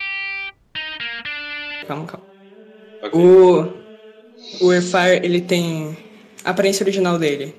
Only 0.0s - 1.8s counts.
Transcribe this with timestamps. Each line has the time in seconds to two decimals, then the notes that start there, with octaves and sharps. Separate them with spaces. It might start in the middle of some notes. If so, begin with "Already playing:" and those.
Already playing: G4
0.76 D#4
1.00 A#3
1.26 D4